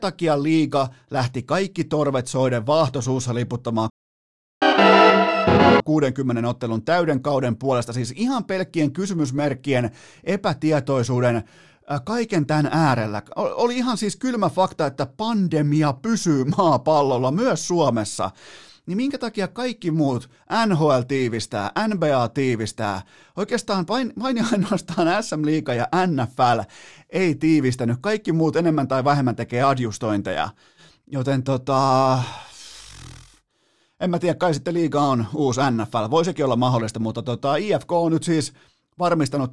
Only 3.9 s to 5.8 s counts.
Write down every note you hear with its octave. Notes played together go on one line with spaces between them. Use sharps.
C#4 D#4 G4 F#5 G5
G3 E4 A4 B4 E5 F5
E5
F#2 B2 F3 G#3
G#3 B3 C#4 F4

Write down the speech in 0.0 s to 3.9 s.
takia liiga lähti kaikki torvet soiden vaahtosuussa liputtamaan